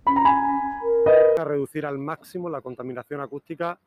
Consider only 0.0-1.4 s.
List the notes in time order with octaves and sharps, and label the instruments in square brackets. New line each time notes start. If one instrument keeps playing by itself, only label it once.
[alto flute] C#4 [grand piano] B5
[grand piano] A#5
G#5 B5
[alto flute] A#4
[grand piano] B4 D#5